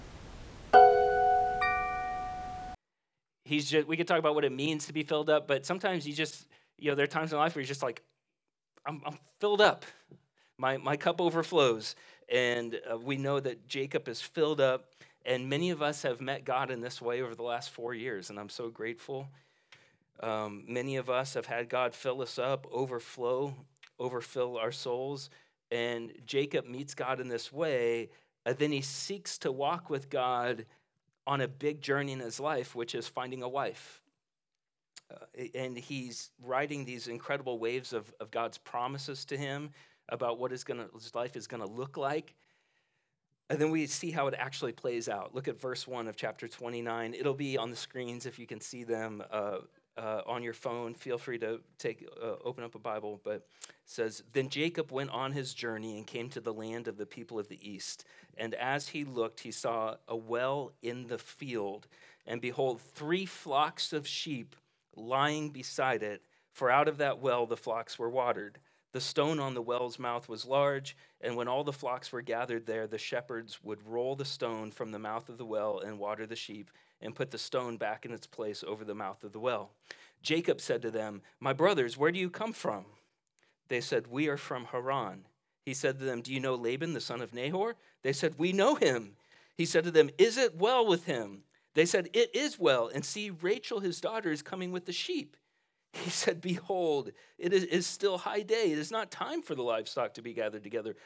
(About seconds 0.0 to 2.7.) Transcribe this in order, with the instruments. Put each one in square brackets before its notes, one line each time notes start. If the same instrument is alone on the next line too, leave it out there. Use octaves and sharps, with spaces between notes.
[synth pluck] G#4 B4 F5 [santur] F#5
[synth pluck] D6 A#6 D7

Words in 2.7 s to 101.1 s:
He's just, we could talk about what it means to be filled up, but sometimes you just, you know, there are times in life where you're just like, I'm, I'm filled up. My, my cup overflows. And uh, we know that Jacob is filled up. And many of us have met God in this way over the last four years. And I'm so grateful. Um, many of us have had God fill us up, overflow, overfill our souls. And Jacob meets God in this way. And then he seeks to walk with God on a big journey in his life, which is finding a wife. Uh, and he's riding these incredible waves of, of God's promises to him about what his, gonna, his life is going to look like. And then we see how it actually plays out. Look at verse 1 of chapter 29. It'll be on the screens if you can see them uh, uh, on your phone. Feel free to take, uh, open up a Bible. But says, Then Jacob went on his journey and came to the land of the people of the east. And as he looked, he saw a well in the field. And behold, three flocks of sheep lying beside it, for out of that well the flocks were watered. The stone on the well's mouth was large, and when all the flocks were gathered there, the shepherds would roll the stone from the mouth of the well and water the sheep, and put the stone back in its place over the mouth of the well. Jacob said to them, My brothers, where do you come from? They said, We are from Haran. He said to them, Do you know Laban, the son of Nahor? They said, We know him. He said to them, Is it well with him? They said, It is well. And see, Rachel, his daughter, is coming with the sheep. He said, Behold, it is, is, still high day. It is not time for the livestock to be gathered together.